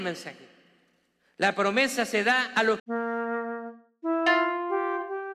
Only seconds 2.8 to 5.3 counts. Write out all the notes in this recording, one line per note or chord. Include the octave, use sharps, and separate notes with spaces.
A#3
E4
F4
G4
G4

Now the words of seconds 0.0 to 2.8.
mensaje. La promesa se da a los